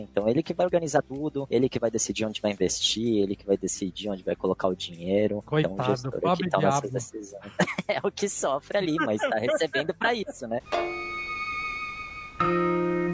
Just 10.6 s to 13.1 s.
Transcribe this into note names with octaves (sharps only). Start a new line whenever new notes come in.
D3 F4 F5 D#6 C#7
F3 D#4 D#6 E6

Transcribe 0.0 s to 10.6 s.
Então ele que vai organizar tudo, ele que vai decidir onde vai investir, ele que vai decidir onde vai colocar o dinheiro. Coitado, então o gestor é pobre que toma diabo. essas decisões. é o que sofre ali, mas tá recebendo pra isso, né?